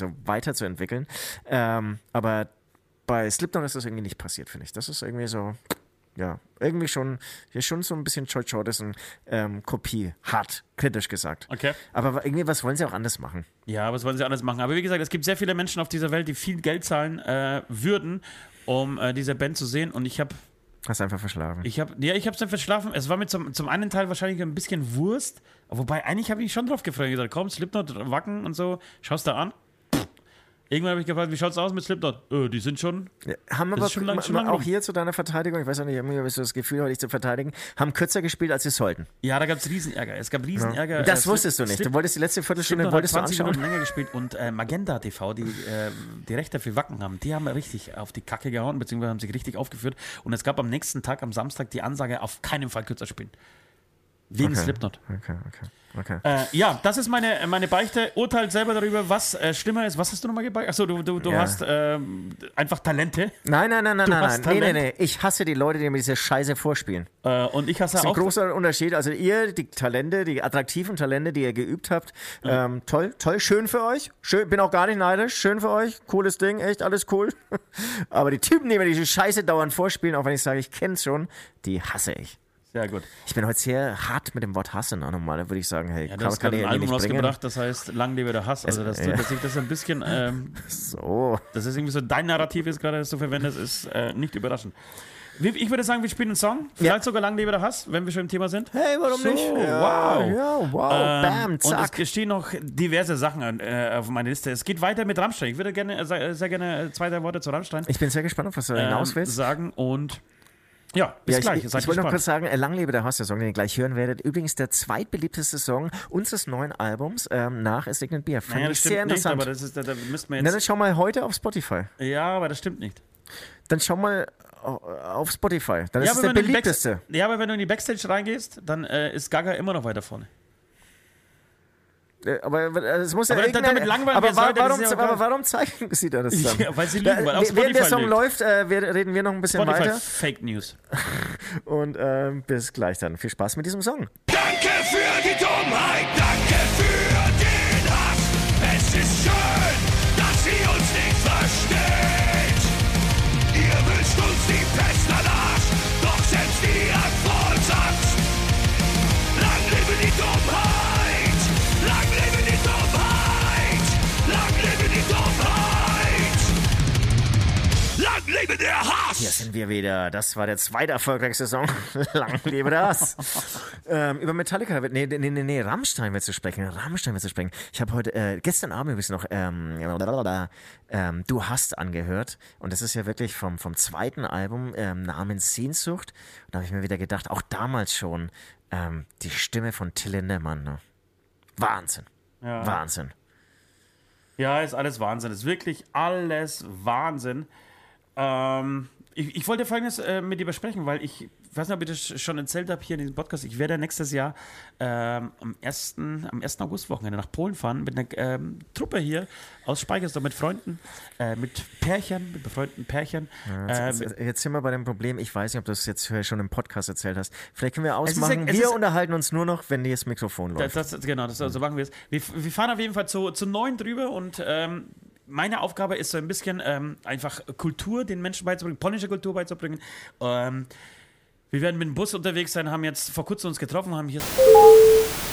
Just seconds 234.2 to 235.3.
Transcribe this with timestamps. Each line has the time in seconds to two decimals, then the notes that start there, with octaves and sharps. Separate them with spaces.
234.38 C5
234.46 A4
234.55 G#5
234.63 A4